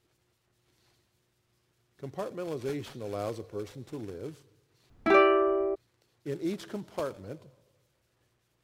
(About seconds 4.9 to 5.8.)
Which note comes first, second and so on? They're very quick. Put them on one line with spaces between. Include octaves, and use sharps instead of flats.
E4 G4 D5